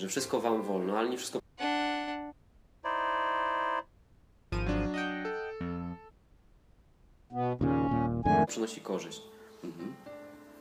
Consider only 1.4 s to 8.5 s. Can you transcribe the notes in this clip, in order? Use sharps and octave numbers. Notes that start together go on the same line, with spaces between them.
D4 F#5
D#4 E4 C5 D5
G#1 F3 D#7
F#3 D4
D#5 F#5 G5
A4
F2
B2 B3
D#2 A#2 C#3 C#4
D#1 A#2
F2 G#2 D3 D#3 A3 G#5